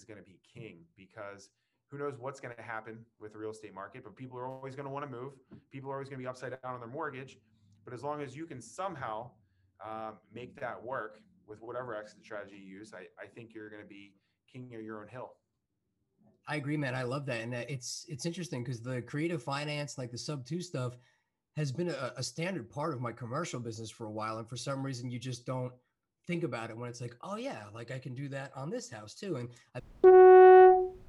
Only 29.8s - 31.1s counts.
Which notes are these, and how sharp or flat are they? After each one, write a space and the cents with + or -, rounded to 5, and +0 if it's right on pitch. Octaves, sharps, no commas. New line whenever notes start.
F#4 +5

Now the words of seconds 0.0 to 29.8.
going to be king because who knows what's going to happen with the real estate market, but people are always going to want to move. People are always going to be upside down on their mortgage. But as long as you can somehow um, make that work with whatever exit strategy you use, I, I think you're going to be king of your own hill. I agree, man. I love that, and it's it's interesting because the creative finance, like the sub two stuff, has been a, a standard part of my commercial business for a while, and for some reason, you just don't think about it when it's like, oh yeah, like I can do that on this house too. And I